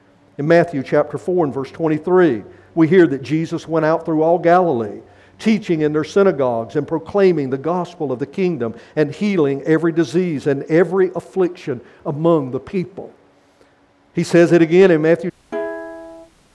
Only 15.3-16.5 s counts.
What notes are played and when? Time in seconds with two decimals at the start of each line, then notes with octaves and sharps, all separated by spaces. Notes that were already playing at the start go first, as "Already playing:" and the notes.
15.52 E4 G#4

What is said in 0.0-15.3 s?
In Matthew chapter 4 and verse 23, we hear that Jesus went out through all Galilee, teaching in their synagogues and proclaiming the gospel of the kingdom and healing every disease and every affliction among the people. He says it again in Matthew